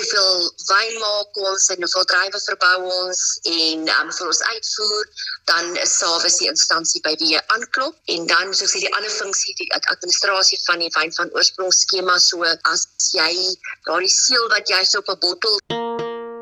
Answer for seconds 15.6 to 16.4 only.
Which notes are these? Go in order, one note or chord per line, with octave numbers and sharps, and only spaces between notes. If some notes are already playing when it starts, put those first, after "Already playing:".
A#3
A#3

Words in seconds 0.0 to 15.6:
hoeveel wyn maak ons en hoeveel druiwe verbou ons en um, vir ons uitvoer, dan is Sawis die instansie by wie jy aanklop. En dan soos jy die ander funksie die administrasie van die wyn van oorsprong skema so as jy daardie seël wat jy so op 'n bottel